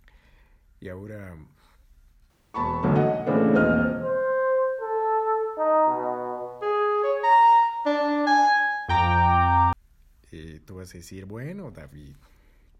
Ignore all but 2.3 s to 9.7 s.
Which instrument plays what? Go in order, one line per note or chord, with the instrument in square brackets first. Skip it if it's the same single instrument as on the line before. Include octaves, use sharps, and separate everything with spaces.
[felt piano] E1 A5 B5 C#6
B1 F#2 D3 A3 A4
D#5 F#5
A2 C#3 E3 C4 D4 A4
E1 A#1 C4 D#5 F6
[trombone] C5
A4
D#4
B2
[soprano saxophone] G#4
C#5
A#5
D4
G#5
[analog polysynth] F2 G5 A#5 D6